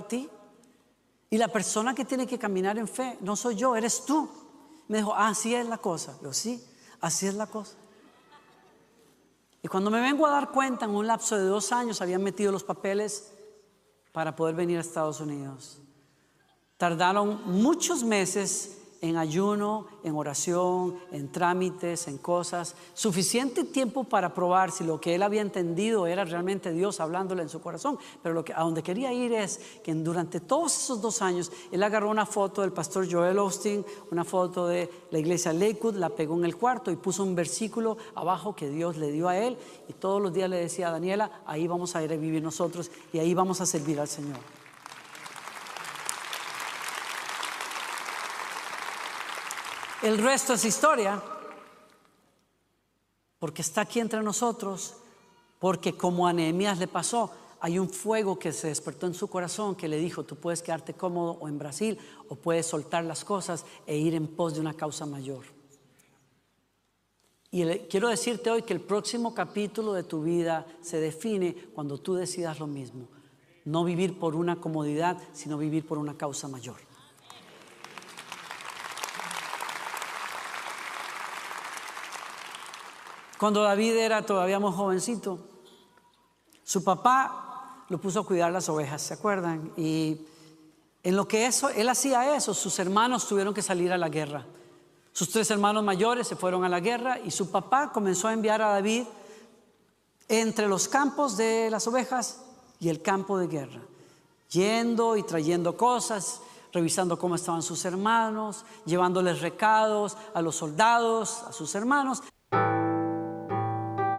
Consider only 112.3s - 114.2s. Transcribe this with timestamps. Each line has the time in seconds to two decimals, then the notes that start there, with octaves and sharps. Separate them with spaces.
112.52 A2 E3 G3 A4
113.49 A2 G3
113.98 G4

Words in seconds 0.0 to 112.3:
a ti. Y la persona que tiene que caminar en fe no soy yo, eres tú. Me dijo, así es la cosa. Yo, sí, así es la cosa. Y cuando me vengo a dar cuenta, en un lapso de dos años habían metido los papeles para poder venir a Estados Unidos. Tardaron muchos meses en ayuno, en oración, en trámites, en cosas, suficiente tiempo para probar si lo que él había entendido era realmente Dios hablándole en su corazón. Pero lo que, a donde quería ir es que durante todos esos dos años él agarró una foto del pastor Joel Austin, una foto de la iglesia Lakewood, la pegó en el cuarto y puso un versículo abajo que Dios le dio a él y todos los días le decía a Daniela, ahí vamos a ir a vivir nosotros y ahí vamos a servir al Señor. El resto es historia, porque está aquí entre nosotros, porque como a Nehemías le pasó, hay un fuego que se despertó en su corazón que le dijo, tú puedes quedarte cómodo o en Brasil o puedes soltar las cosas e ir en pos de una causa mayor. Y quiero decirte hoy que el próximo capítulo de tu vida se define cuando tú decidas lo mismo. No vivir por una comodidad, sino vivir por una causa mayor. Cuando David era todavía muy jovencito, su papá lo puso a cuidar las ovejas, ¿se acuerdan? Y en lo que eso, él hacía eso, sus hermanos tuvieron que salir a la guerra. Sus tres hermanos mayores se fueron a la guerra y su papá comenzó a enviar a David entre los campos de las ovejas y el campo de guerra, yendo y trayendo cosas, revisando cómo estaban sus hermanos, llevándoles recados a los soldados, a sus hermanos.